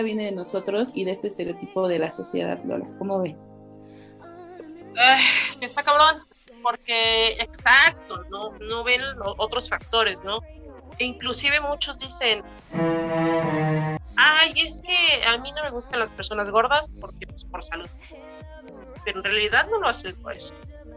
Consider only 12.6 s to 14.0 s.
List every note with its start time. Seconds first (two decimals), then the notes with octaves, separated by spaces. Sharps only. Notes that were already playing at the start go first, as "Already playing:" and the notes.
12.74 E3
13.09 E3
13.44 D#3